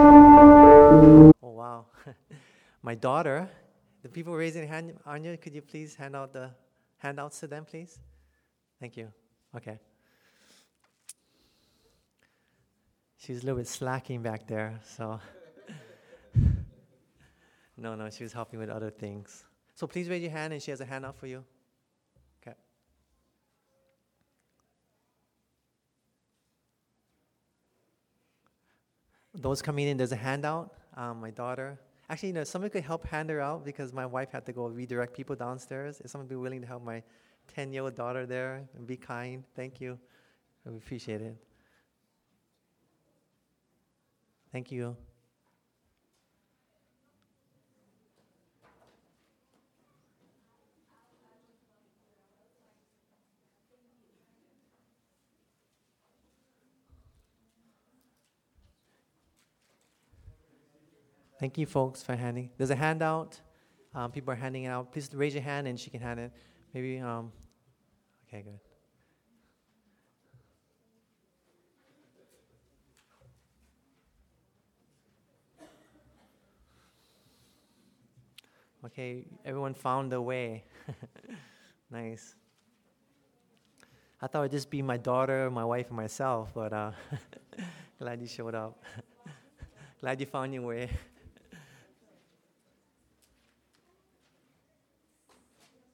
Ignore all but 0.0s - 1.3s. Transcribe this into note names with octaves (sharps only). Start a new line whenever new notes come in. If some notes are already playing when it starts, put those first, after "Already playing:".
Already playing: D4
D4
D4
A4
D#3
D#3